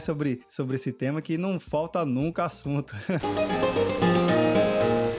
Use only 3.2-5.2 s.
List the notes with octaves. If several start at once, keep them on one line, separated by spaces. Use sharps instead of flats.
G2 G#4
D#5
F3 C4 G#4
C5
G2 A#4
C5
F3 C4 G#4
G4
A#2 D#4
G#3 C4
A#2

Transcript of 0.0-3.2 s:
sobre, sobre esse tema que não falta nunca assunto.